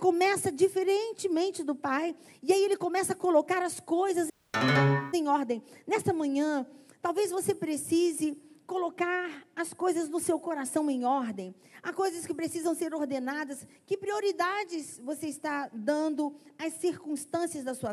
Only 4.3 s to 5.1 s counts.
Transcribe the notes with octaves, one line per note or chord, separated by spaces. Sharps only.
A2
C3
D3
C#3